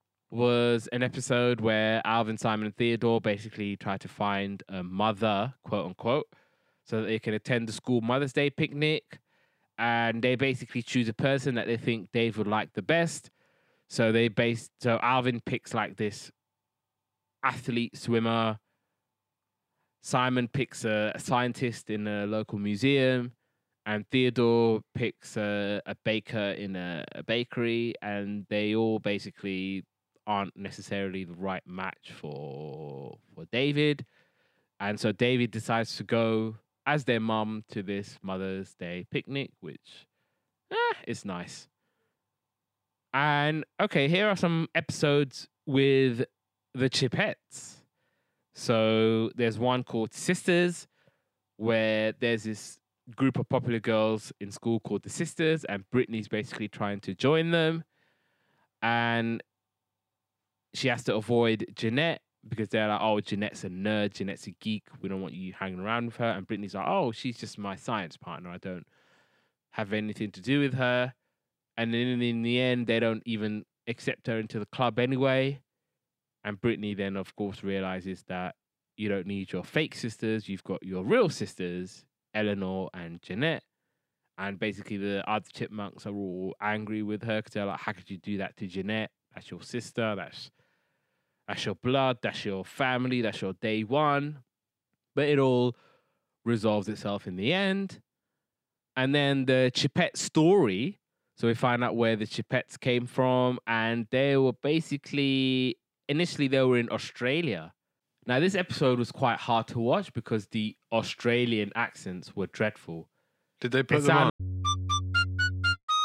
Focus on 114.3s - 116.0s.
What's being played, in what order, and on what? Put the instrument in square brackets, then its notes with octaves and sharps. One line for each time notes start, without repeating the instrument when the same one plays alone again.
[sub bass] F#2
[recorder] D6
D6
F6
F#6
F6
D#6